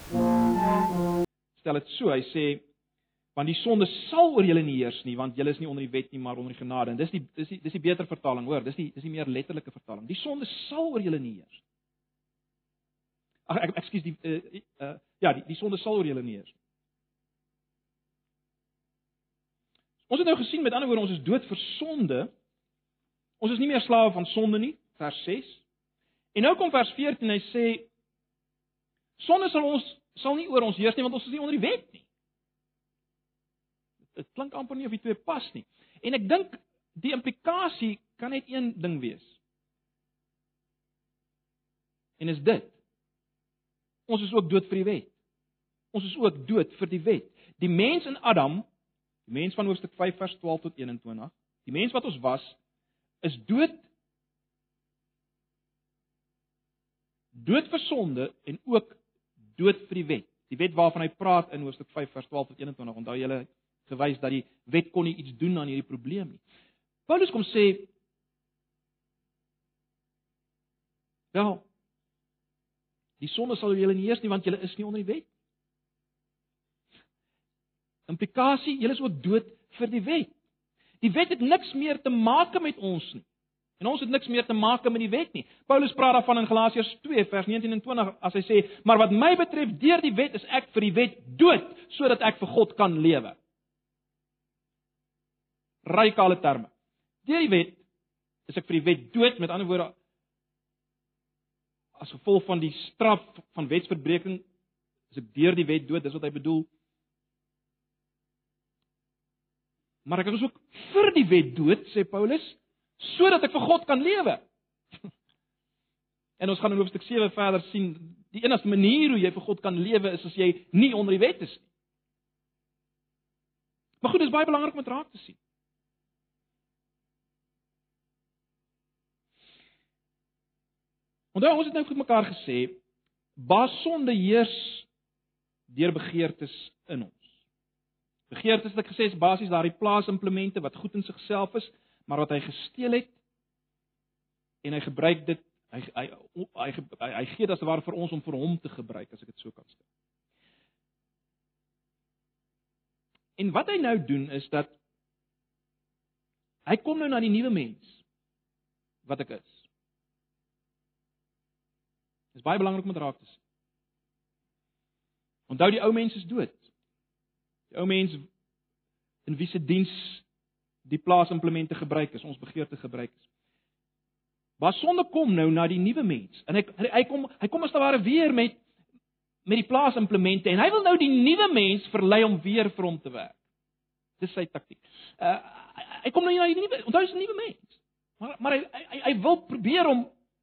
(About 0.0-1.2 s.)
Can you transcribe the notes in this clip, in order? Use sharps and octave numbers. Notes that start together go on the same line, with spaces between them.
A#2 F3
F#3 G#3 A5
F3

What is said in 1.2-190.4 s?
stel dit so, hy sê want die sonde sal oor julle nie heers nie want julle is nie onder die wet nie maar onder die genade. En dis die dis die dis die beter vertaling hoor. Dis die dis die meer letterlike vertaling. Die sonde sal oor julle nie heers. Ag ek ekskuus die uh, uh, ja die die sonde sal oor julle nie heers Ons het nou gesien met ander woorde ons is dood vir sonde ons is nie meer slawe van sonde nie vers 6 En nou kom vers 14 hy sê sonde sal ons sal nie oor ons heers nie want ons is nie onder die wet nie dit klink amper nie of die twee pas nie. En ek dink die implikasie kan net een ding wees. En is dit ons is ook dood vir die wet. Ons is ook dood vir die wet. Die mens in Adam, die mens van hoofstuk 5 vers 12 tot 21, die mens wat ons was, is dood dood vir sonde en ook dood vir die wet. Die wet waarvan hy praat in hoofstuk 5 vers 12 tot 21. Onthou julle gewys dat die wet kon nie iets doen aan hierdie probleem nie. Paulus kom sê Wel Die sonde sal julle nie eers nie want julle is nie onder die wet. Implikasie, julle is ook dood vir die wet. Die wet het niks meer te maak met ons nie. En ons het niks meer te maak met die wet nie. Paulus praat daarvan in Galasiërs 2 vers 19 en 20 as hy sê: "Maar wat my betref, deur die wet is ek vir die wet dood sodat ek vir God kan lewe." radikale terme. Deur die wet is ek vir die wet dood, met ander woorde as gevolg van die straf van wetsverbreeking is ek deur die wet dood, dis wat hy bedoel. Maar ek is ook vir die wet dood, sê Paulus, sodat ek vir God kan lewe. En ons gaan in hoofstuk 7 verder sien, die enigste manier hoe jy vir God kan lewe is as jy nie onder die wet is nie. Maar goed, dit is baie belangrik om dit raak te sien. Onthou ons het nou vir mekaar gesê baas sonde heers deur begeertes in ons. Begeertes wat ek gesê is basies daardie plaasimplemente wat goed in sigself is, maar wat hy gesteel het en hy gebruik dit hy hy hy, hy, hy gee dit as ware vir ons om vir hom te gebruik as ek dit so kan stel. En wat hy nou doen is dat hy kom nou na die nuwe mens wat ek is. Dis baie belangrik om dit raak te sien. Onthou die ou mens is dood. Die ou mens in wie se diens die plaasimplemente gebruik is, ons begeerte gebruik is. Maar sonde kom nou na die nuwe mens en hy hy kom hy kom as te ware weer met met die plaasimplemente en hy wil nou die nuwe mens verlei om weer vir hom te werk. Dis sy taktik. Uh hy kom nou na die nuwe onthou hy's 'n nuwe mens. Maar maar hy hy hy wil probeer om